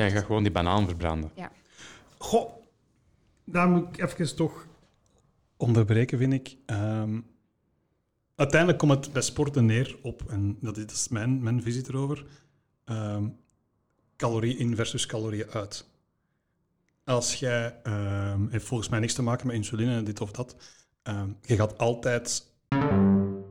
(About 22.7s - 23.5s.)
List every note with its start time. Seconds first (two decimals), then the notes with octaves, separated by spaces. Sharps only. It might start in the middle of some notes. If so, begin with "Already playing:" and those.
22.72 C#3
22.81 D3
22.91 G2